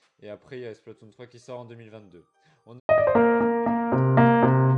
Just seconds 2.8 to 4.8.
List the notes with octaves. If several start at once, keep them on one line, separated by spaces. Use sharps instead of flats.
D#5
D5
C5
A#3 A#4
A#3
A#3
C3
A#3
C3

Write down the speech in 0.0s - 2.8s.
Et après, il y a Splatoon 3 qui sort en 2022. On